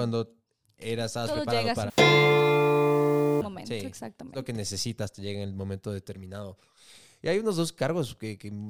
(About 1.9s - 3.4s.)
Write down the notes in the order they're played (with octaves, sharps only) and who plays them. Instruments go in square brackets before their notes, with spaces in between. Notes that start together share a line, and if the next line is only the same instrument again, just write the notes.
[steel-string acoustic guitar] D3 F4